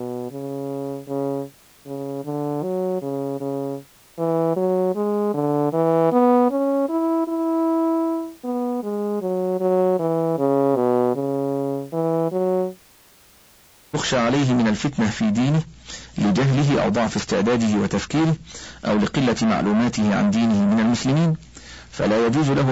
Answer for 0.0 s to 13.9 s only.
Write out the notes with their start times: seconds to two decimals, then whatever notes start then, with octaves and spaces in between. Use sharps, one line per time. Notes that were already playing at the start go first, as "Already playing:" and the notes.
Already playing: B2
0.31 C#3
1.08 C#3
1.85 C#3
2.24 D3
2.63 F#3
3.02 C#3
3.40 C#3
4.18 E3
4.56 F#3
4.95 G#3
5.34 D3
5.73 E3
6.12 B3
6.50 C#4
6.89 E4
7.28 E4
8.44 B3
8.83 G#3
9.21 F#3
9.60 F#3
9.99 E3
10.38 C#3
10.76 B2
11.15 C#3
11.93 E3
12.32 F#3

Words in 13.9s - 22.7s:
يخشى عليه من الفتنة في دينه لجهله أو ضعف استعداده وتفكيره أو لقلة معلوماته عن دينه من المسلمين فلا يجوز له